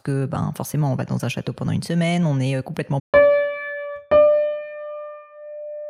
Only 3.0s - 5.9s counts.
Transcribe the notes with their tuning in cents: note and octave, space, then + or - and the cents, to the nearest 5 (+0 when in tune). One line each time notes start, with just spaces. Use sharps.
D5 -30
D5 +25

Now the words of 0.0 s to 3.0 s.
que ben forcément on va dans un château pendant une semaine, on est euh, complètement